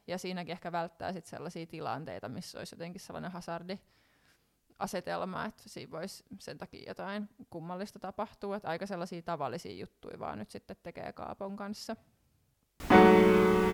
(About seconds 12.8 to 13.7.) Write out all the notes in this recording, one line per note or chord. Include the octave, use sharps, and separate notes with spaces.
G#2 F#3 A3 F#5